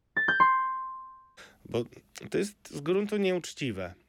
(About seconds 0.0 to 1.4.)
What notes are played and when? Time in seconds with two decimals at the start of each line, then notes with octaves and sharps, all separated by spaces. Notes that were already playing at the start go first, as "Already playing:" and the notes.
0.17 A6
0.28 G6
0.40 C6